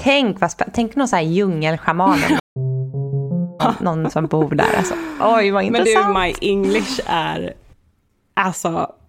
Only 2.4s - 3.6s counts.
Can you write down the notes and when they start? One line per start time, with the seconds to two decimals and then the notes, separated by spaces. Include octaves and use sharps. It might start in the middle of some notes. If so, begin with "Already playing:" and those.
2.56 C3
2.94 C#3
3.13 C#3
3.31 F3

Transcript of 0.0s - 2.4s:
tänk vad. Tänk någon sån här djungelschaman,